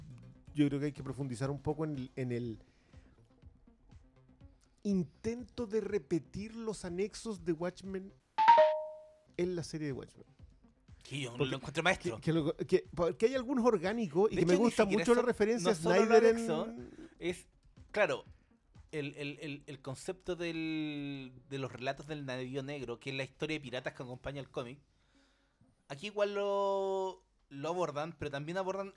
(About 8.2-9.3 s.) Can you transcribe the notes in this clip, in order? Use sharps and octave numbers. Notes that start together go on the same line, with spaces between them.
A5
A#5
D#5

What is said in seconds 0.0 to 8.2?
Yo creo que hay que profundizar un poco en el, en el intento de repetir los anexos de Watchmen